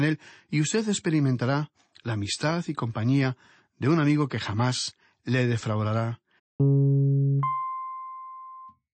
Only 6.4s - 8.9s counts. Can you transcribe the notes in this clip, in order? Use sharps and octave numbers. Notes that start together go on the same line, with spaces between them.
C#3
C6